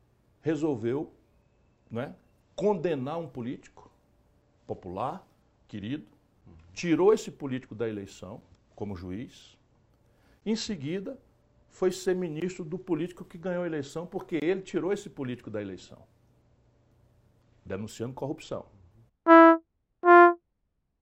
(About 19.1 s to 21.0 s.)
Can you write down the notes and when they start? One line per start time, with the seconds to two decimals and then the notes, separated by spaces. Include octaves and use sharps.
19.28 E4
20.06 F4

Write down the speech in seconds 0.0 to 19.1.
resolveu né, condenar um político popular, querido, tirou esse político da eleição como juiz, em seguida foi ser ministro do político que ganhou a eleição porque ele tirou esse político da eleição, denunciando corrupção.